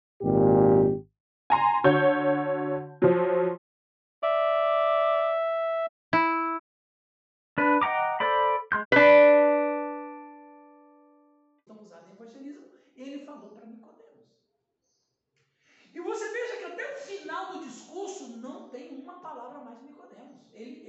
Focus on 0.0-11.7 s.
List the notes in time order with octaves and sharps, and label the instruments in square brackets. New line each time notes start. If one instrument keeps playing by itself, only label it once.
[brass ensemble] G#1 A#2 G4
[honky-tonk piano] G#5 A#5 C6
D3 F#4 C#5 G6
F3 F#3
[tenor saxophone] D5 [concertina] E5
[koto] E4
[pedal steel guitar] D4 B4
D#5 F#5 G5 A#5 D6
A4 C5 D5 B5
G#3 C6 G6
[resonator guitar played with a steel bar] D4 B4